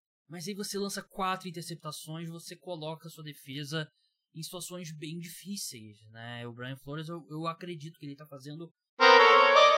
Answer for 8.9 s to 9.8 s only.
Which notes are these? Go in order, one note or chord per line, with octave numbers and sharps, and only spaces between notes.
B3 C4 A#4
A4 C#5
C#5
D5 D#5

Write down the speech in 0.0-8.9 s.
mas aí você lança quatro interceptações, você coloca a sua defesa em situações bem difíceis, né? O Brian Flores, eu, eu acredito que ele está fazendo